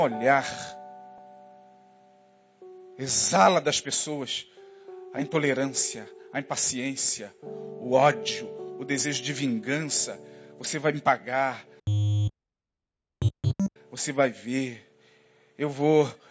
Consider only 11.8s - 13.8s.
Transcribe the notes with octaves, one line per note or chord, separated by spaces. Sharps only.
G#2
G2 A#2
G#2 C3
G3